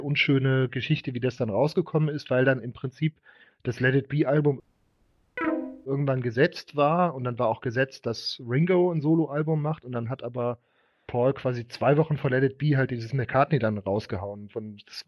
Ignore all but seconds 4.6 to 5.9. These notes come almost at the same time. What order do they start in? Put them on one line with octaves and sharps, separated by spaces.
B4 E4 D#4 C4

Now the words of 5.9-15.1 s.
irgendwann gesetzt war und dann war auch gesetzt, dass Ringo ein Solo-Album macht und dann hat aber Paul quasi zwei Wochen vor Let It Be halt dieses McCartney dann rausgehauen. Von, das